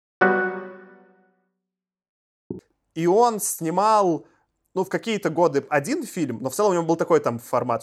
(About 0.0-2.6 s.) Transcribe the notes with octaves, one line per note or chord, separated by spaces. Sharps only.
F#3 G3 B3 F#4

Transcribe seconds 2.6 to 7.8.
И он снимал, ну, в какие-то годы один фильм, но в целом у него был такой там формат,